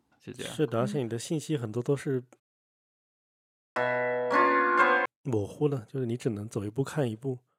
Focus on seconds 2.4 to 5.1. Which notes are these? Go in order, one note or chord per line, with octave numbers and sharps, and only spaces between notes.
B2 E5
A#3 C#4 D4 F4
B3 C5 C#5 F5